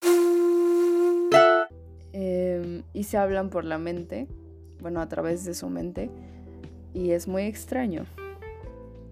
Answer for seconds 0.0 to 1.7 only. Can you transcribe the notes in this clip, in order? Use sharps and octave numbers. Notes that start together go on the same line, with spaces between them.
F4
A4 E5 F#5